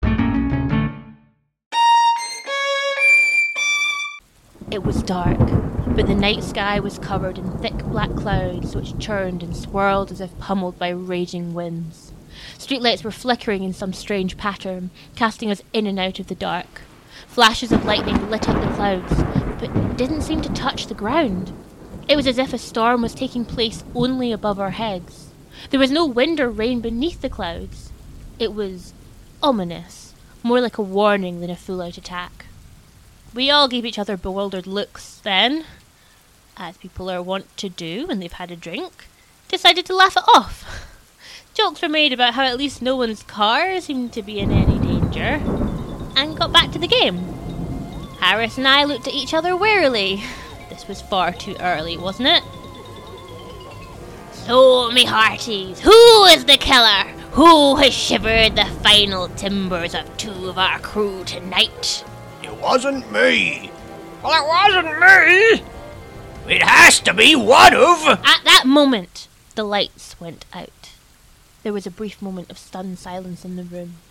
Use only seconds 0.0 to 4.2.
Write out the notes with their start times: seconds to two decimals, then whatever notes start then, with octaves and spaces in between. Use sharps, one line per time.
0.03 B1 F2 G#2 A3
0.18 G1 A2 A#3 C#4
0.34 B1 C#4
0.50 D1 C3 C#4
0.69 A1 D3 A3
1.73 A#5
2.19 C7
2.47 C#5
2.99 D7
3.57 D6